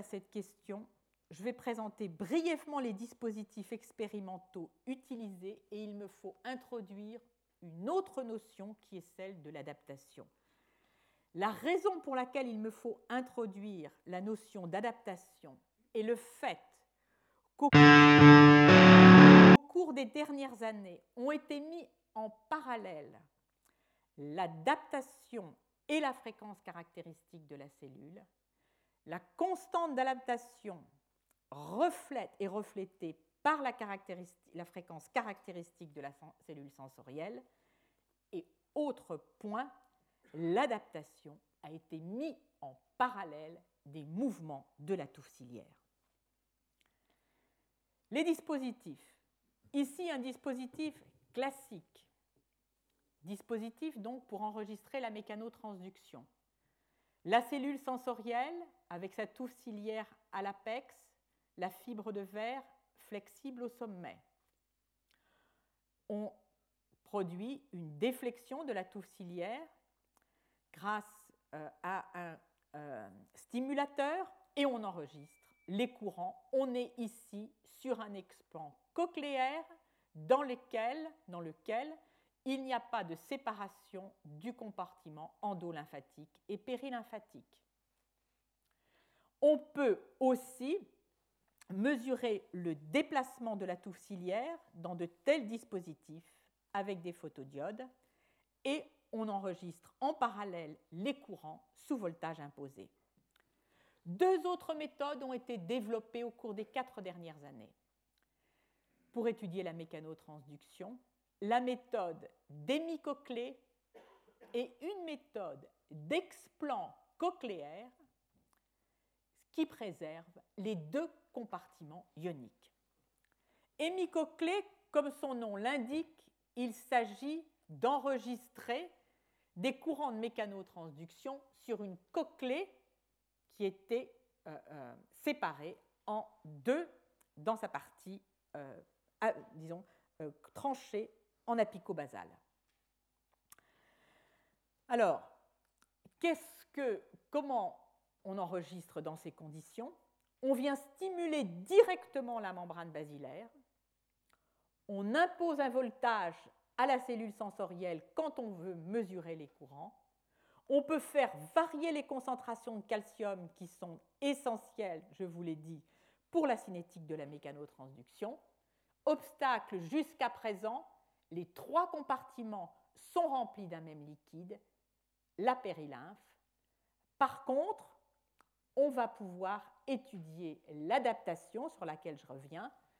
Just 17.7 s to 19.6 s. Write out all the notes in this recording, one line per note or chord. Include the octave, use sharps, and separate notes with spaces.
D3
D3
F#3
D3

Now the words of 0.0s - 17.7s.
cette question, je vais présenter brièvement les dispositifs expérimentaux utilisés et il me faut introduire une autre notion qui est celle de l'adaptation. La raison pour laquelle il me faut introduire la notion d'adaptation est le fait qu'au